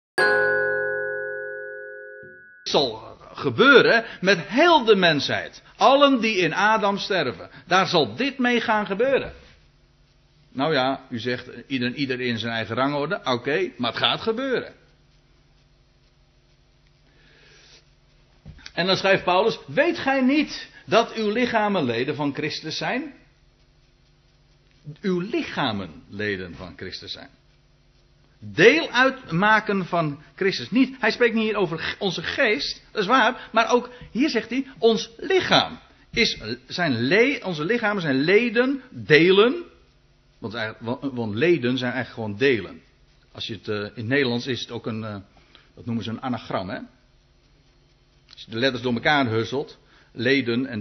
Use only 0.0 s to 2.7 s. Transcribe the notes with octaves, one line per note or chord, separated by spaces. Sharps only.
F#4 G#4 C5 F#6 G#6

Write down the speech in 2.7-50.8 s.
zal gebeuren met heel de mensheid. Allen die in Adam sterven. Daar zal dit mee gaan gebeuren. Nou ja, u zegt ieder, ieder in zijn eigen rangorde. Oké, maar het gaat gebeuren. En dan schrijft Paulus: Weet gij niet dat uw lichamen leden van Christus zijn? Uw lichamen leden van Christus zijn. Deel uitmaken van Christus. Niet, hij spreekt niet hier over onze geest, dat is waar, maar ook hier zegt hij: ons lichaam. Is, zijn le, onze lichamen zijn leden, delen. Want, want, leden zijn eigenlijk gewoon delen. Als je het, uh, in het Nederlands is het ook een, uh, dat noemen ze een anagram, hè? Als je de letters door elkaar husselt, leden en